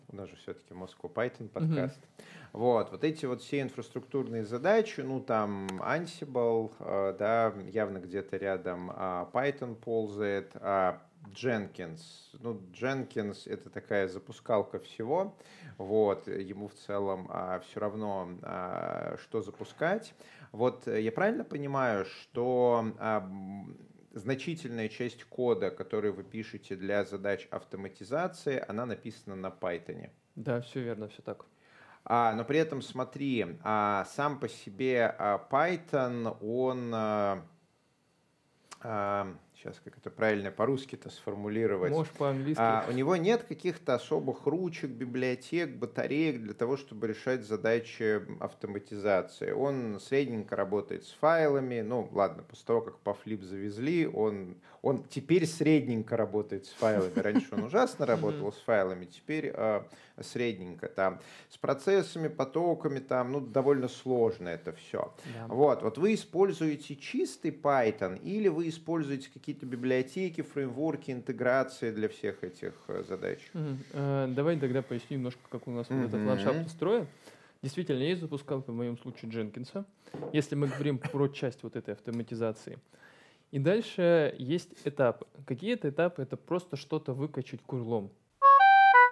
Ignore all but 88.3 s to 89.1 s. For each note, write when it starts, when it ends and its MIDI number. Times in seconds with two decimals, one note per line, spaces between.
88.43 88.58 73
88.60 88.91 79
88.94 89.04 71